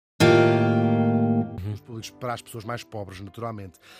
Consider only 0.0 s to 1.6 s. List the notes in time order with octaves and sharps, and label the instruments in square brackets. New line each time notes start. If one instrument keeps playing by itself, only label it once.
[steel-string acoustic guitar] A2 D#3 A#3 F4 G4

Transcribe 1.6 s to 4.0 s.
os públicos para as pessoas mais pobres, naturalmente.